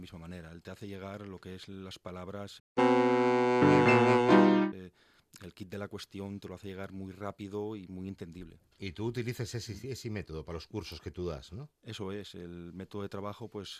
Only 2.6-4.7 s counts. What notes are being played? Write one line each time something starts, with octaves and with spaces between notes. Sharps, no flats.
B2 C4
G2 D3
A#2 C7 E7
G3 D#4 F4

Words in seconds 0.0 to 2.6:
misma manera. Él te hace llegar lo que es las palabras,